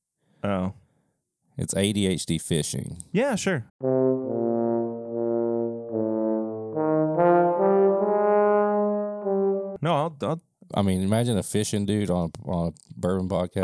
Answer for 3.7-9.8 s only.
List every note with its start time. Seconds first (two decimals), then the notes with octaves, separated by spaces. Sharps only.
3.83 C3
4.25 A#2
5.08 A#2
5.91 A2
6.75 D#3
7.17 F3
7.58 G3
8.00 G#3
9.24 G3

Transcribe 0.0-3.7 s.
Oh, It's ADHD fishing. yeah, sure.